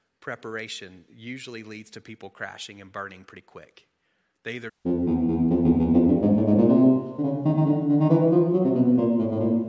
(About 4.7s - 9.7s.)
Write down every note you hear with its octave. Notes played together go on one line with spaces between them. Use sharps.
F2
E2
E2
F2
E2
E2
F2
G2
G#2
A2
G#2
A#2
C3
D3
C#3
D#3
D#3
D3
D3
D#3
E3
F3
F#3
C3
B2
B2
A#2
A2
A2
A#2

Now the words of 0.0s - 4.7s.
preparation usually leads to people crashing and burning pretty quick. They either